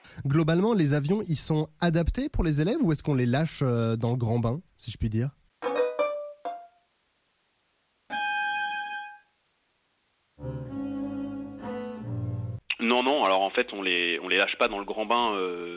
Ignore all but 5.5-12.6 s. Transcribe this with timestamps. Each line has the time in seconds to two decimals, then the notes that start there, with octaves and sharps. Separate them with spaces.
5.62 E3 B3 C#4
5.75 B4 D#5
5.99 D5
6.45 F5
8.10 G#5 G6
10.38 D2 C3
10.69 G#1 C#4
11.58 A3 B3
12.01 A#1 G2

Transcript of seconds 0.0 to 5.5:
Globalement, les avions, ils sont adaptés pour les élèves ou est-ce qu'on les lâche euh, dans le grand bain, si je puis dire?